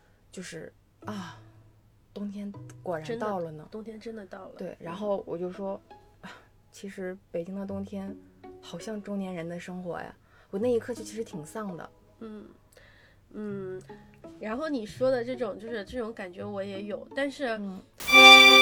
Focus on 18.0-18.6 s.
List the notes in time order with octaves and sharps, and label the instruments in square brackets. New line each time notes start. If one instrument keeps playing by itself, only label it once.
[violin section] C4 G4 D6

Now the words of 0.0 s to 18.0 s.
就是啊，冬天果然到了呢。冬天真的到了。对，然后我就说，啊其实北京的冬天好像中年人的生活呀。我那一刻就其实挺丧的，嗯嗯，然后你说的这种就是这种感觉我也有，但是嗯